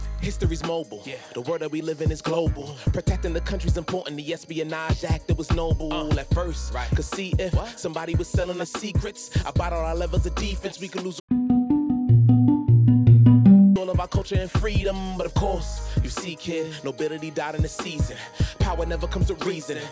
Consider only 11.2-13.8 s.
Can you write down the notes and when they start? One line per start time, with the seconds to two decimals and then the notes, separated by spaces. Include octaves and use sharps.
11.31 B3
11.50 B3
11.70 D4
11.90 B3
12.09 A#2
12.29 B3
12.48 D4
12.68 A#2
12.88 B3
13.07 A#2
13.26 B3
13.46 G3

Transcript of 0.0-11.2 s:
History's mobile. Yeah. The world that we live in is global. Protecting the country's important. The Espionage Act, it was noble uh, at first. Right. Cause see, if what? somebody was selling us secrets I about all our levels of defense, we could lose